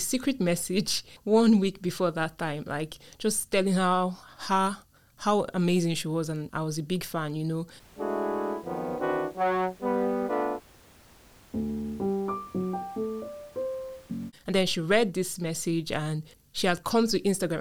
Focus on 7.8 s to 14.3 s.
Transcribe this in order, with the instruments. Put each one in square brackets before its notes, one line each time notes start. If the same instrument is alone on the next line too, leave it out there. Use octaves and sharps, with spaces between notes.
[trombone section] G#3 A3 D4 E4 F#4 G#4
F2 D#3 F3 F#3 B3
D#3 E3 C4 D4 F#4 B4
F#3
G3 B3
A3 B3 D4 F4 A4 B4
[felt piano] D2
G3
D6
F#3
G5
A3
D5
C5
F#1